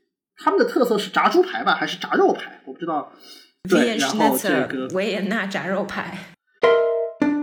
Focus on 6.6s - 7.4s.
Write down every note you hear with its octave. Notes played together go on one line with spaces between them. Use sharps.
A#4 D#5 E5 C6
D4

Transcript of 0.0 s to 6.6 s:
他们的特色是炸猪排吧，还是炸肉排，我不知道。对，然后这个维也纳炸肉排